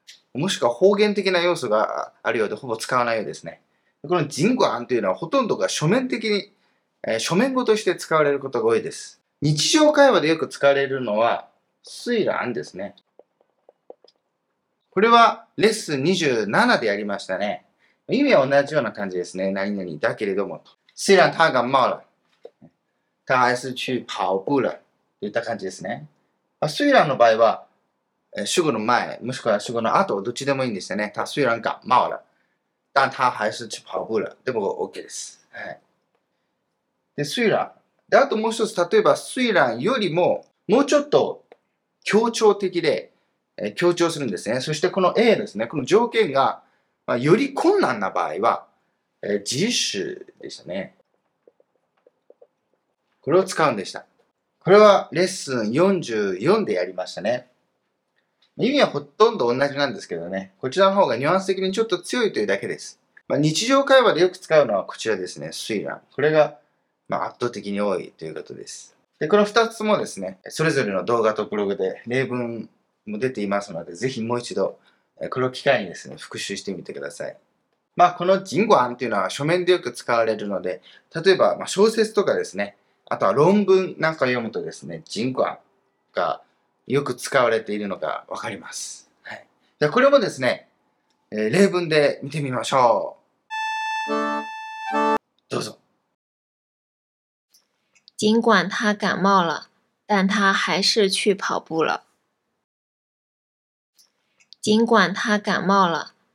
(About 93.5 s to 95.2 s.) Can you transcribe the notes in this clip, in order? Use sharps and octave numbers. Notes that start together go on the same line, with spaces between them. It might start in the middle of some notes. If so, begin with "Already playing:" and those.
Already playing: A5
A3 D4 A4
G5
A3 D4 A4 A5